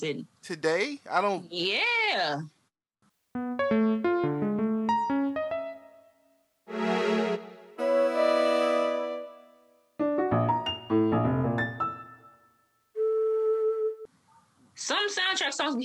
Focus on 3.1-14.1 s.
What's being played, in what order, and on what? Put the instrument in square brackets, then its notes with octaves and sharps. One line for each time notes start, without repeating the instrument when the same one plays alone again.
[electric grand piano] B3
C#5
A3
F4
D3
G#3
A3
A#5
C#4
D#5
E5
[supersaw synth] F#3 A3 G#4 A#4 E5
[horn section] B3 E4 [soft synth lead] C#5
[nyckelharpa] D5 [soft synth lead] D#5
[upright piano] D4
F#4
A#1
A#5
F7
A2
A#1
F1
A#2
A6
E6
[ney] A4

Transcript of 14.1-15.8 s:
Some soundtrack songs be